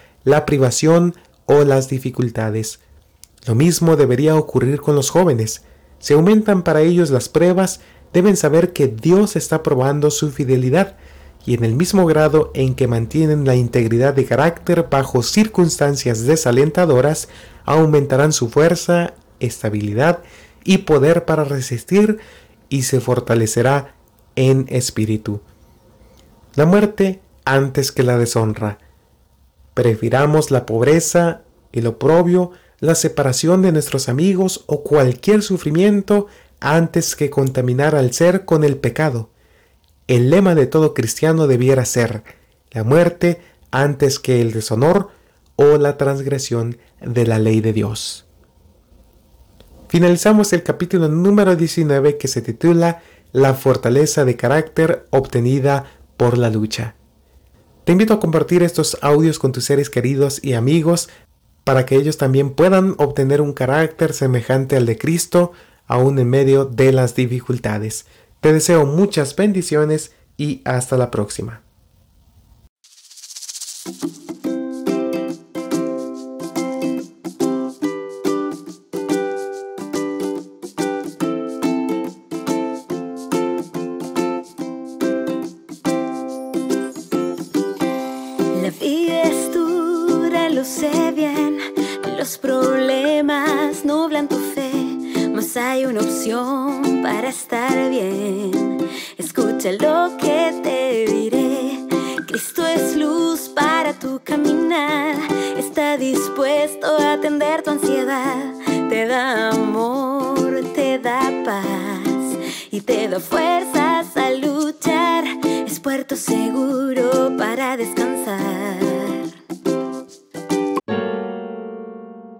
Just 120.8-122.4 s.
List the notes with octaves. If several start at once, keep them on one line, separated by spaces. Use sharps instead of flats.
G3 A3 A#3 F#4 A4 C#5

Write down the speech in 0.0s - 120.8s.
la privación o las dificultades. Lo mismo debería ocurrir con los jóvenes. Si aumentan para ellos las pruebas, deben saber que Dios está probando su fidelidad y en el mismo grado en que mantienen la integridad de carácter bajo circunstancias desalentadoras, aumentarán su fuerza, estabilidad y poder para resistir y se fortalecerá en espíritu. La muerte antes que la deshonra. Prefiramos la pobreza, el oprobio, la separación de nuestros amigos o cualquier sufrimiento antes que contaminar al ser con el pecado. El lema de todo cristiano debiera ser la muerte antes que el deshonor o la transgresión de la ley de Dios. Finalizamos el capítulo número 19 que se titula La fortaleza de carácter obtenida por la lucha. Te invito a compartir estos audios con tus seres queridos y amigos para que ellos también puedan obtener un carácter semejante al de Cristo aún en medio de las dificultades. Te deseo muchas bendiciones y hasta la próxima. Hay una opción para estar bien. Escucha lo que te diré. Cristo es luz para tu caminar. Está dispuesto a atender tu ansiedad. Te da amor, te da paz y te da fuerzas a luchar. Es puerto seguro para descansar.